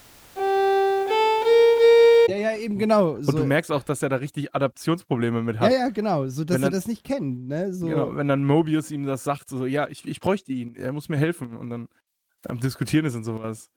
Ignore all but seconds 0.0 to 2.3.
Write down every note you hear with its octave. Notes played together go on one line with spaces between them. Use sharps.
G4
A4
A#4
A#4